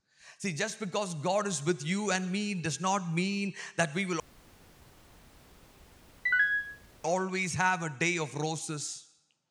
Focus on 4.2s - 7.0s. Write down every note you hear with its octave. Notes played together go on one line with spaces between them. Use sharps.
B6
F#6
G#6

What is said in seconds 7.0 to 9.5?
always have a day of roses.